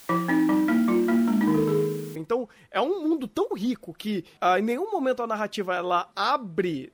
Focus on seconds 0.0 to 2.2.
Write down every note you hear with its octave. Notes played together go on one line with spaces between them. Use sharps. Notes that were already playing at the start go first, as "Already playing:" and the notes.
F3 E4
C4 D#4
G3 D#4
A#3 E4
G3 F4
A#3 E4
G#3 D4
D#4
D#3
A4
D#3 G#4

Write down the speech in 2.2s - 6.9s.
Então, é um mundo tão rico que uh, em nenhum momento a narrativa ela abre